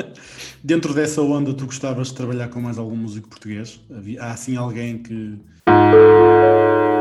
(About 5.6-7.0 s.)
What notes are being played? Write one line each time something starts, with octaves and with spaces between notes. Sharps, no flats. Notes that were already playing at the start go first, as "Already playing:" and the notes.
G#2 F4
A4
F4
C#5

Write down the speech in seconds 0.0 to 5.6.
Dentro dessa onda, tu gostavas de trabalhar com mais algum músico português? Há assim alguém que.